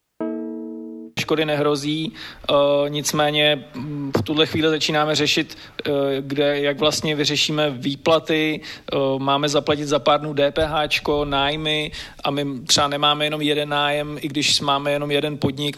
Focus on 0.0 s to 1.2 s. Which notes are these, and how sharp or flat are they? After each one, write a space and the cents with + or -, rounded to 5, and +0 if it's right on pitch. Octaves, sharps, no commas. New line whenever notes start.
A#3 +15 E4 -45 A4 -15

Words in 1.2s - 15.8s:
škody nehrozí, eh, nicméně mm, v tuhle chvíli začínáme řešit, kde, jak vlastně vyřešíme výplaty, máme zaplatit za pár dnů DPH, nájmy a my třeba nemáme jenom jeden nájem, i když máme jenom jeden podnik,